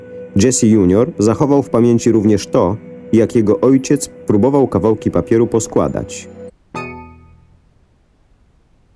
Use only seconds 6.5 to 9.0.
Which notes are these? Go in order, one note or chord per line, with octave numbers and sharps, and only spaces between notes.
E2 B2 A5 D#6 C#7 D#7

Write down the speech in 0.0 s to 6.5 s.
Jesse Junior zachował w pamięci również to, jak jego ojciec próbował kawałki papieru poskładać.